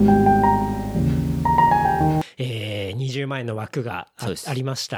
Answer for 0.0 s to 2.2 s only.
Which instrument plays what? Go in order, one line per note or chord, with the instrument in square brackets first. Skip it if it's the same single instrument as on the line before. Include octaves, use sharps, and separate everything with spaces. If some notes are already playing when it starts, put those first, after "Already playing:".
Already playing: [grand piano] G#1 G#2 G3 B3
G5
G5
A#5
D#2 C#3 E3
A#5
A#5
G#5
G5
D#3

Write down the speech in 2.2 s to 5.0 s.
えー、20万円の枠があありました。